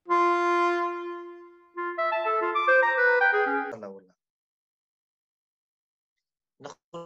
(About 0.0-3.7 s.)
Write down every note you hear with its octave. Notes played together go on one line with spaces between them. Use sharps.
F4
F4
E5
A5
A4
F4
D6
C5
A#5
B4
G5
G#4
C#4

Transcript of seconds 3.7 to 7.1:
על העולם. אנחנו